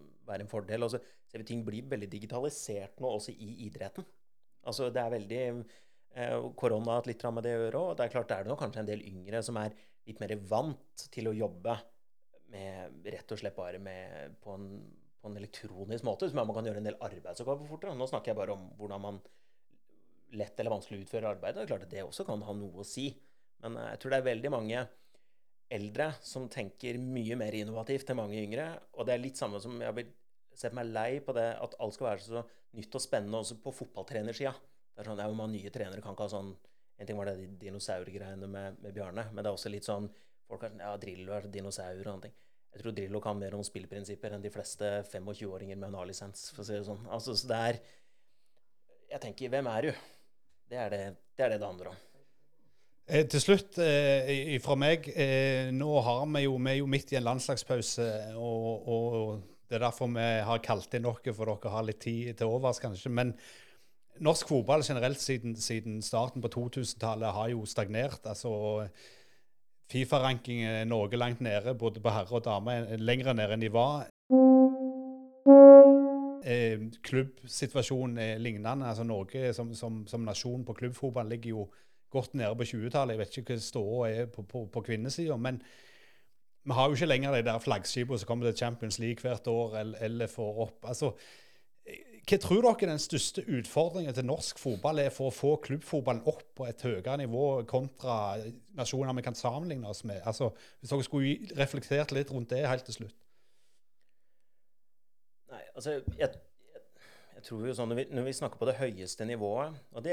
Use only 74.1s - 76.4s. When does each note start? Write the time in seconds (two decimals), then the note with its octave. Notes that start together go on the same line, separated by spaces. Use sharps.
74.31 C4
75.47 C#4